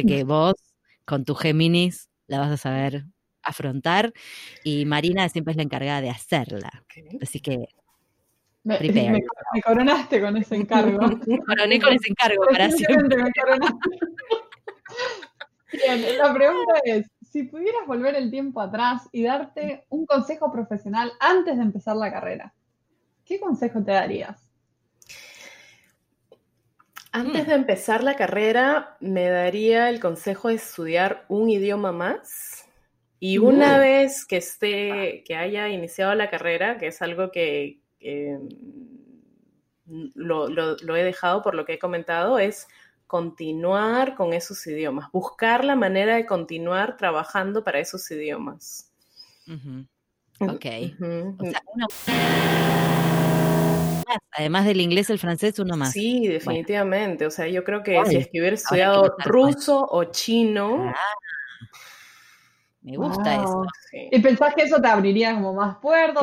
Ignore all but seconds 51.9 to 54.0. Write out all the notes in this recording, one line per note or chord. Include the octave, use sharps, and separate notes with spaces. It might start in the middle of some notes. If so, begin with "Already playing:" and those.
E2 A#3